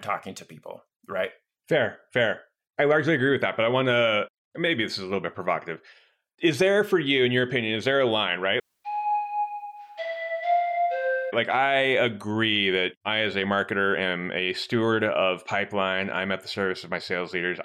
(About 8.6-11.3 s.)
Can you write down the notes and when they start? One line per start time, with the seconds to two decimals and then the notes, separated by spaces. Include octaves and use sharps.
8.85 G#5
9.98 E5
10.43 F5
10.90 C5